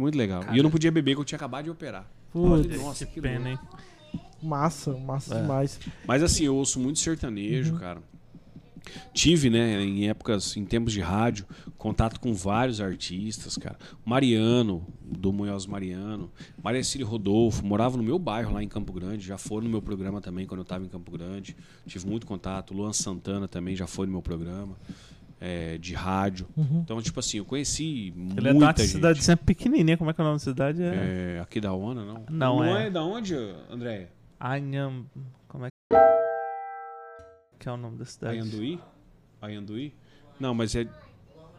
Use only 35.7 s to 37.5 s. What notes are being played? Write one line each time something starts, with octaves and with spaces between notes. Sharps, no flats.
A#4 E5 G5